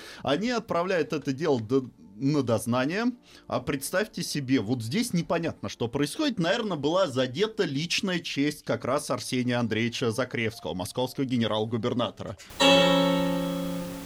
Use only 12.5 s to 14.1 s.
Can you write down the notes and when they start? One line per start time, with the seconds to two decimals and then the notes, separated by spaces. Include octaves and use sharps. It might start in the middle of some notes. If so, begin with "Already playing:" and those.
12.60 F3 C#4 A4 C#5 A#5 B5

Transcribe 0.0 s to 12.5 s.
Они отправляют это дело до- на дознание, а представьте себе, вот здесь непонятно, что происходит. Наверное, была задета личная честь как раз Арсения Андреевича Закревского, московского генерал-губернатора.